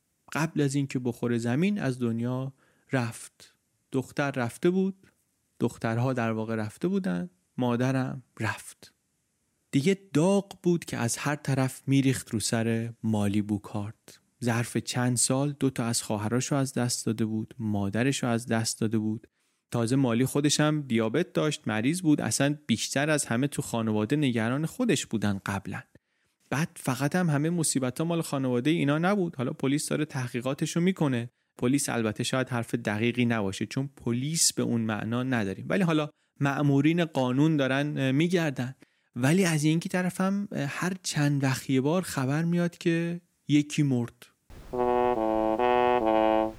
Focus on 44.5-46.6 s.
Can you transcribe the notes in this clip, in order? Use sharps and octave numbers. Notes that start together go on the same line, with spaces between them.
B2
A2
B2
A2